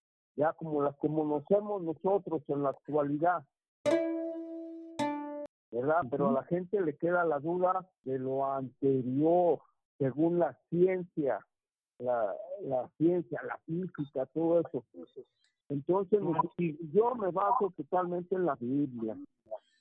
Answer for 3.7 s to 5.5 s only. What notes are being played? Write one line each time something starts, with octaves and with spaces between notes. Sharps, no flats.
D4
E4
D4